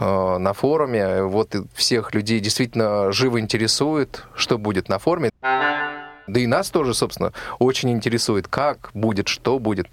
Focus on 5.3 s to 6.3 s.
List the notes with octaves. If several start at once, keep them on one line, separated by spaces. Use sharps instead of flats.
C3
D3